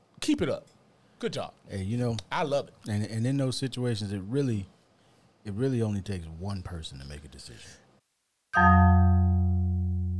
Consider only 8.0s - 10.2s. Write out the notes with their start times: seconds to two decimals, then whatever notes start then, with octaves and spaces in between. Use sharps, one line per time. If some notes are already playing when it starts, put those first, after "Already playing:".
8.53 F2 F#3 F5 D#6 G6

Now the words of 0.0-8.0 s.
Keep it up. Good job. Hey, you know, I love it. and and in those situations, it really, it really only takes one person to make a decision.